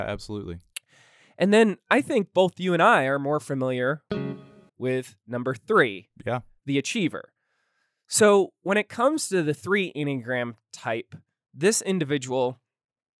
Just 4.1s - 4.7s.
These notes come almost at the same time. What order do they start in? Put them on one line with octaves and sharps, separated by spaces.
G#3 F#3 C#3